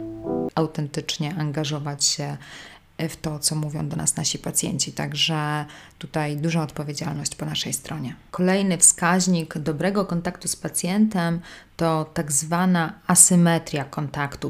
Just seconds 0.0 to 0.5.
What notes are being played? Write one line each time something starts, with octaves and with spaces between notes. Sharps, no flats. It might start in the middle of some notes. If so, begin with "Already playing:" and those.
Already playing: A2
E3 G3 B3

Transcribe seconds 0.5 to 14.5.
autentycznie angażować się w to, co mówią do nas nasi pacjenci. Także tutaj duża odpowiedzialność po naszej stronie. Kolejny wskaźnik dobrego kontaktu z pacjentem to tak zwana asymetria kontaktu